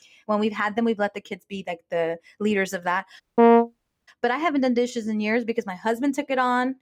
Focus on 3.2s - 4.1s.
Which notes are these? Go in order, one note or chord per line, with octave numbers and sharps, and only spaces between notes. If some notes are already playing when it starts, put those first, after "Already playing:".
A#3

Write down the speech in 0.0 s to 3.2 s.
when we've had them, we've let the kids be like the leaders of that.